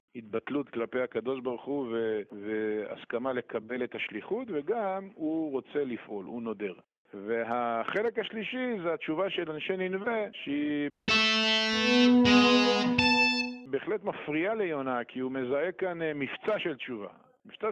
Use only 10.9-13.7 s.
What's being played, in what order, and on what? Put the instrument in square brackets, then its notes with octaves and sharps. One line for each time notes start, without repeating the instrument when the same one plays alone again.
[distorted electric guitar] A4 E5
[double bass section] B3
[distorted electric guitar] G#3
A5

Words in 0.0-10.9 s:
התבטלות כלפי הקדוש ברוך הוא ו- והסכמה לקבל את השליחות, וגם הוא רוצה לפעול, הוא נודר. והחלק השלישי זה התשובה של אנשי ננבה, שהיא